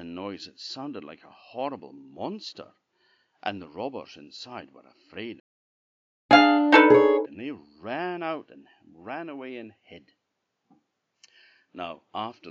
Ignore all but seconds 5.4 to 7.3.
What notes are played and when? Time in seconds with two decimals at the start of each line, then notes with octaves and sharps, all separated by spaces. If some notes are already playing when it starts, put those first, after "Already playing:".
6.31 D4 G#4 F5
6.72 D#4 A4 B4
6.90 G#4 C#5